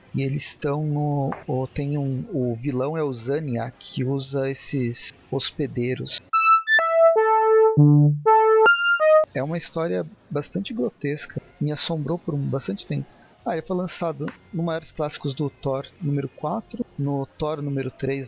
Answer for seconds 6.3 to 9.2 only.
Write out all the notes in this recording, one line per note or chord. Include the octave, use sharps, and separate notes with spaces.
E6
A6
E5
A4
D3
A4
F6
D#5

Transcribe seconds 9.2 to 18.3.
É uma história bastante grotesca. Me assombrou por bastante tempo. Ah, ele foi lançado no maiores clássicos do Thor número 4, no Thor número 3,